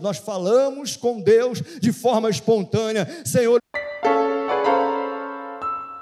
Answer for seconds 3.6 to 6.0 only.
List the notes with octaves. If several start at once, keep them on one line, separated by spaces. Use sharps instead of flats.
D5 B6
C#4 A4 F5
G#4 B4 D5 F#5
C#4 A4 C5 F5 A#5 B5
E6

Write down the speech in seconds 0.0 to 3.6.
nós falamos com Deus de forma espontânea. Senhor,